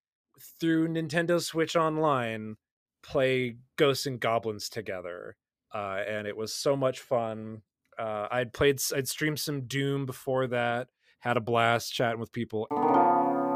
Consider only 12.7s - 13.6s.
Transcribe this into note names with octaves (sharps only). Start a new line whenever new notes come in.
D3
B3
D#3
C#3
F3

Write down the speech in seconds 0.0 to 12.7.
through Nintendo Switch online play Ghosts and Goblins together. Uh and it was so much fun. Uh I'd played I'd streamed some Doom before that had a blast chatting with people